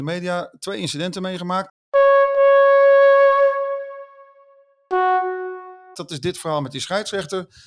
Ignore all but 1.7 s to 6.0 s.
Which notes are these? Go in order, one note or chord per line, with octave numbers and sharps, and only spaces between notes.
C#5
C#5
F#4